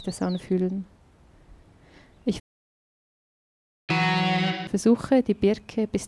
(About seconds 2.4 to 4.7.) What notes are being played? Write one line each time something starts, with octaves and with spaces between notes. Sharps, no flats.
E3 F#3